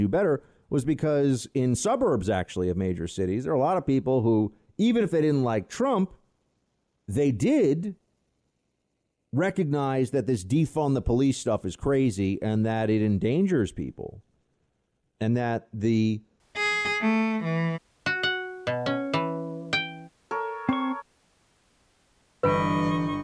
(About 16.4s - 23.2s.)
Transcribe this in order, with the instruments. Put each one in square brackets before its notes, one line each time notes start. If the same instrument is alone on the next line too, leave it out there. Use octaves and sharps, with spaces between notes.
[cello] G#4
A3
E3
[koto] F#4
F#5
B2
C#4
E3
G5
[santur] A4 A#4 C#5
[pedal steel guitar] C4 C#6 [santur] C#5
[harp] G1 B5 D7 [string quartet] G2 D#5 C#6 [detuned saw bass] E3 [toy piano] B4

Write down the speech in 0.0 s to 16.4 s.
do better was because in suburbs actually of major cities, there are a lot of people who, even if they didn't like Trump, they did recognize that this defund the police stuff is crazy and that it endangers people, and that the